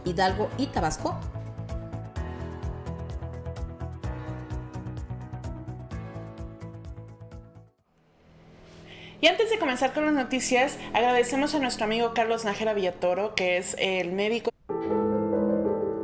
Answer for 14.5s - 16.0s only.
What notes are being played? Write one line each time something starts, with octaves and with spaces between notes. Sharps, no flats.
E3 G4 A4
G#2
A4 B4
G#2
A#4 C5
E3
G#2 B4 C#5
E3 C5 D5
E3 G4 A4
G4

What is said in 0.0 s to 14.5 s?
Hidalgo y Tabasco. Y antes de comenzar con las noticias, agradecemos a nuestro amigo Carlos Nájera Villatoro, que es el médico